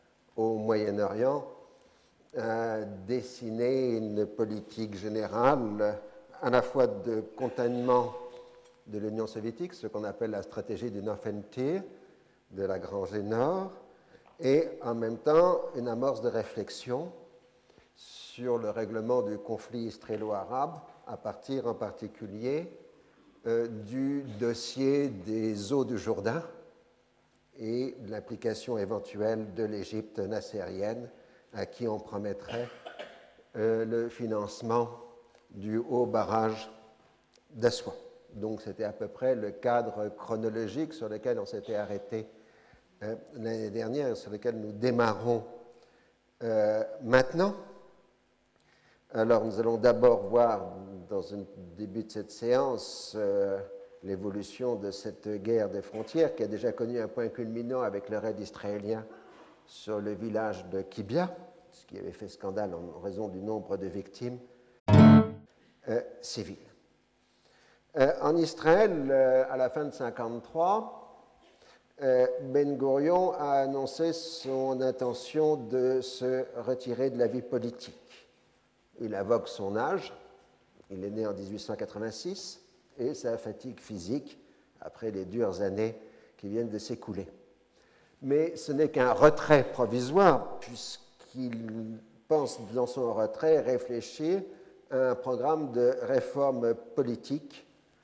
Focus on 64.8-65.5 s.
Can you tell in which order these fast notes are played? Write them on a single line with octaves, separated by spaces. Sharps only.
G#2 D3 A3